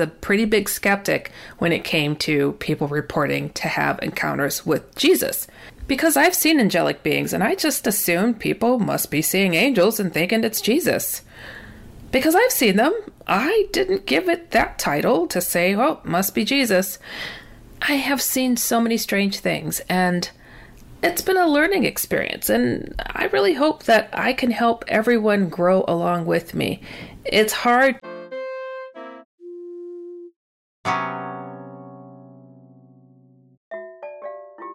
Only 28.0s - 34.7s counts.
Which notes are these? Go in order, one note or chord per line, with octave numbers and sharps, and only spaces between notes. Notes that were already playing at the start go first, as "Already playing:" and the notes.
F3 A3 D4 C5
C5
A#3 C4 E4
F4
C3 F#3 B3 C#4
F#4 E5
D5 A5
G4 D5 F5
E4 F4 G4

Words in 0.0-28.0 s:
a pretty big skeptic when it came to people reporting to have encounters with Jesus. Because I've seen angelic beings, and I just assumed people must be seeing angels and thinking it's Jesus. Because I've seen them, I didn't give it that title to say, well, must be Jesus. I have seen so many strange things and it's been a learning experience and I really hope that I can help everyone grow along with me. It's hard